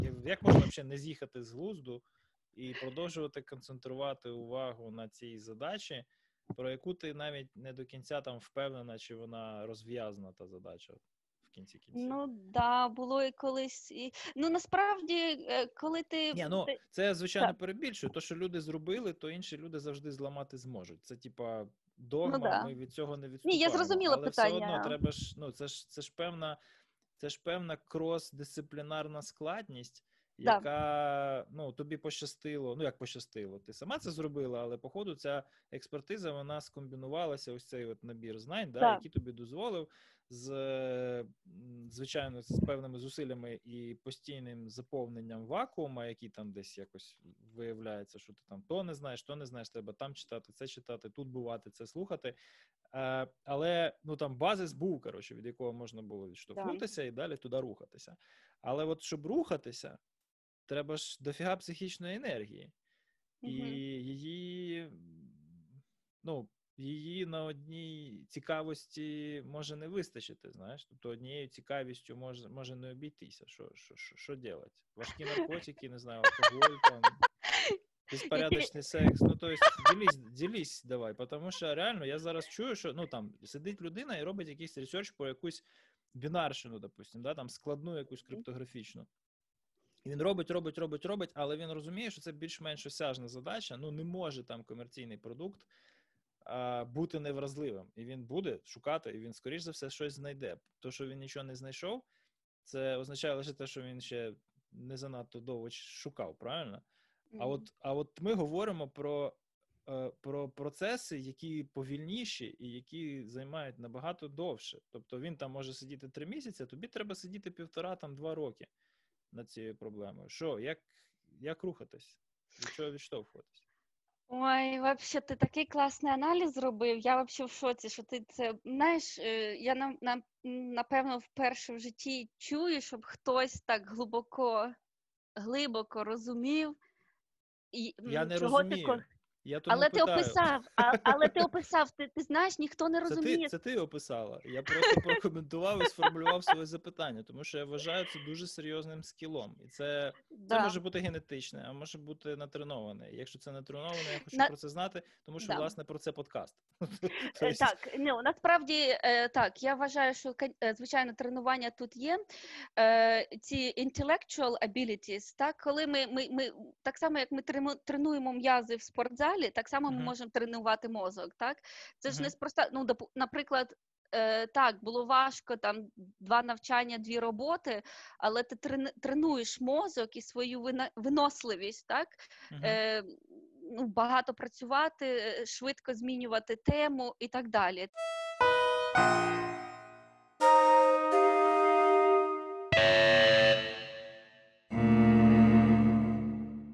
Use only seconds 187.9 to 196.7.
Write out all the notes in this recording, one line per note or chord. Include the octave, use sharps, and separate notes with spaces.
E5
B4 D#5
A#1 F#5 G5 C6 D#6
D#4 C5 A#5
G4 F5
C#5 E5
D2 A#2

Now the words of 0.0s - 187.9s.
Як можна взагалі не з'їхати з глузду і продовжувати концентрувати увагу на цій задачі, про яку ти навіть не до кінця там впевнена, чи вона розв'язана та задача? В кінці кінців. Ну да, було і колись. І... Ну насправді, е, коли ти. Ні, ну це звичайно так. перебільшую. То, що люди зробили, то інші люди завжди зламати зможуть. Це типа догма, ну, да. ми від цього не відступаємо. Ні, я зрозуміла Але питання. все одно треба ж, ну це ж це ж певна, це ж певна крос-дисциплінарна складність. Яка ну тобі пощастило, ну як пощастило, ти сама це зробила, але походу ця експертиза вона скомбінувалася. Ось цей от набір знань, да, який тобі дозволив з звичайно з певними зусиллями і постійним заповненням вакуума, який там десь якось виявляється, що ти там то не знаєш, то не знаєш, треба там читати, це читати, тут бувати, це слухати. Е, але ну там базис був коротше, від якого можна було відштовхнутися і далі туди рухатися. Але от щоб рухатися, треба ж дофіга психічної енергії, і її ну її на одній цікавості може не вистачити. Знаєш, тобто однією цікавістю може може не обійтися. Що що, що, що делать? Важкі наркотики, не знаю, алкоголь там. Безпорядочний секс, ну то есть ділись, ділись давай, тому що реально я зараз чую, що ну там сидить людина і робить якийсь ресерч по якусь бінарщину, допустим, да, там складну якусь криптографічну. І він робить, робить, робить, робить, але він розуміє, що це більш-менш осяжна задача. Ну не може там комерційний продукт бути невразливим, і він буде шукати, і він, скоріш за все, щось знайде. То, що він нічого не знайшов, це означає лише те, що він ще не занадто довго шукав, правильно? Mm-hmm. А от а от ми говоримо про е, про процеси, які повільніші і які займають набагато довше. Тобто він там може сидіти три місяці, а тобі треба сидіти півтора там два роки над цією проблемою. Що, як як рухатись? Від чого відштовхуватись? Ой, вообще, ти такий класний аналіз зробив. Я вообще в шоці, що ти це знаєш, е, я на, на, напевно вперше в житті чую, щоб хтось так глибоко глибоко розумів. І, Я не чого розумію. Ти, я тому але питаю. ти описав, а, але ти описав, ти ти знаєш, ніхто не розуміє. Це ти це ти описала. Я просто прокоментував і сформулював своє запитання, тому що я вважаю це дуже серйозним скілом. І це да. це може бути генетичне, а може бути натреноване. Якщо це натреноване, я хочу На... про це знати, тому що да. власне про це подкаст. Е, так, ну насправді е, так. Я вважаю, що е, звичайно тренування тут є. Ці intellectual abilities, так, коли ми ми, ми так само, як ми тренуємо м'язи в спортзалі далі, так само ми можемо тренувати мозок. Так, це ж не спроста. Ну, наприклад. Е, Так, було важко там два навчання, дві роботи, але ти тренуєш мозок і свою виносливість, так? Uh-huh. Е, ну, Багато працювати, е, швидко змінювати тему і так далі.